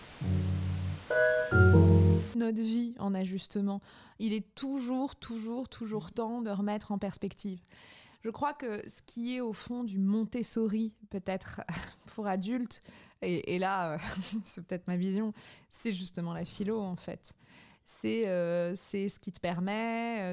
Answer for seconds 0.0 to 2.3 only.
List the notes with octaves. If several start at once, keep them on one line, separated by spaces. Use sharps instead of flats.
F#2 D3
B4 D#5 F#6 G#6
F#2 A2 F#4 F6
E3 G#3 A#4